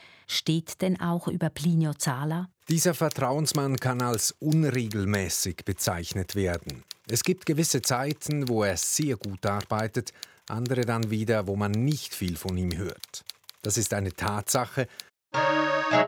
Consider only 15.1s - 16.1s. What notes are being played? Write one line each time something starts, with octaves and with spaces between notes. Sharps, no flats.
D3 D#4 A#4 C#5
F#3 G#3 A3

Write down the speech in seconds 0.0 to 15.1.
steht denn auch über Plinio Zala? Dieser Vertrauensmann kann als unregelmäßig bezeichnet werden. Es gibt gewisse Zeiten, wo er sehr gut arbeitet, andere dann wieder, wo man nicht viel von ihm hört. Das ist eine Tatsache,